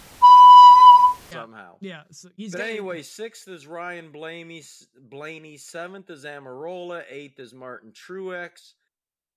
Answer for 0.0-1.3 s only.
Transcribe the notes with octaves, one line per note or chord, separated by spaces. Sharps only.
B5